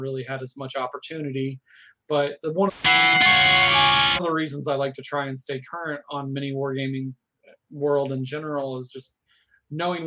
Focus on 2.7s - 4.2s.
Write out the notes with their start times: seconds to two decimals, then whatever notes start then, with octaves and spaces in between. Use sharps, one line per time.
2.85 E3 F#5 C7
3.22 F4 C#5
3.70 G#5 D6